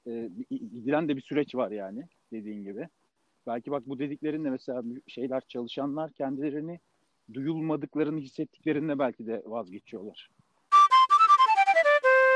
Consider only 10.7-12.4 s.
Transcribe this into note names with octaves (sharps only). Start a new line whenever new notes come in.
D6
C6
D6
E6
D6
C6
A5
G5
G5
E5
D5
C5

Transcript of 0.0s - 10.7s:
e, gidilen de bir süreç var yani dediğin gibi. Belki bak bu dediklerinle mesela şeyler çalışanlar kendilerini duyulmadıklarını hissettiklerinde belki de vazgeçiyorlar.